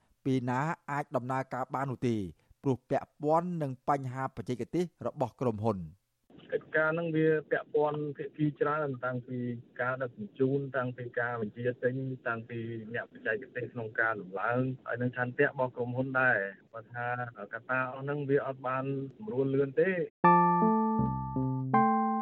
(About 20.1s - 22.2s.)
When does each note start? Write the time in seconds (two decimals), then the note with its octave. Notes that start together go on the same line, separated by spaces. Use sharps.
20.24 F3 A5 D6
20.62 A3
20.99 C2
21.36 C3
21.73 A3 G5 C6